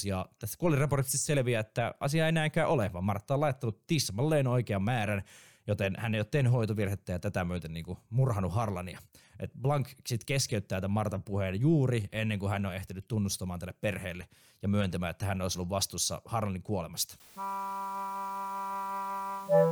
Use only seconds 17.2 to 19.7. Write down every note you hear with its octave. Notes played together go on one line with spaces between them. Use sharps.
G3
E3 D5